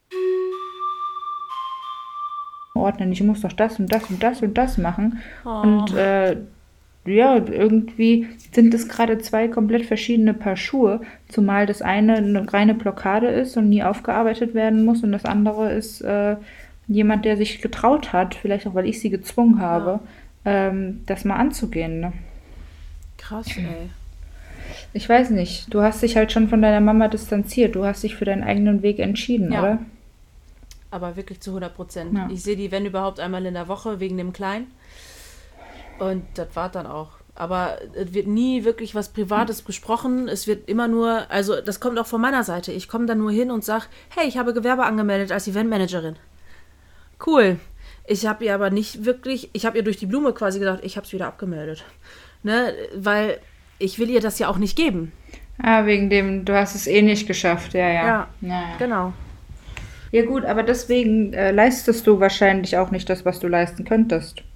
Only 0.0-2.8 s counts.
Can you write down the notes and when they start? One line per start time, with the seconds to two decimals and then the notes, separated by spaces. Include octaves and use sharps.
0.11 F#4
0.52 D6
1.49 C6
1.81 D6